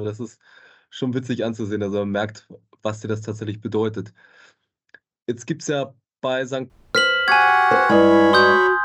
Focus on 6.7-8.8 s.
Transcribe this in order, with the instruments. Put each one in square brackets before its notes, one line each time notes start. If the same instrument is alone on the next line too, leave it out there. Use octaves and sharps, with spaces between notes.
[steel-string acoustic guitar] C5 [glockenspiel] F6 B6 F#7
[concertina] F#4 G4 F#5 [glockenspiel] G#5 G#6
[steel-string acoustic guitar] C5
[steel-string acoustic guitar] G2 G#3 [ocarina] E4 [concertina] C#5 B5
[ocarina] F#4 [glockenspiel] C6 D#6 G6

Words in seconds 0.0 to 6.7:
aber das ist schon witzig anzusehen. Also man merkt, was dir das tatsächlich bedeutet. Jetzt gibt es ja bei St.